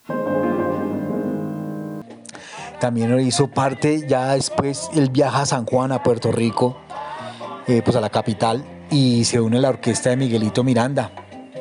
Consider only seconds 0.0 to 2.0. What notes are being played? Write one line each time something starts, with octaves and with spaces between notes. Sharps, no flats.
D#3 G#3 C5
G2 C5
G#4
D#3 G#3 F4
G4
G2 C5
D#3 G#3
G2
D#3 G#3